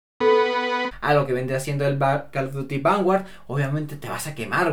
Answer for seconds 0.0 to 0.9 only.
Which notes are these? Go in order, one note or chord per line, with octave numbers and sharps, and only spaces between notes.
B3 A4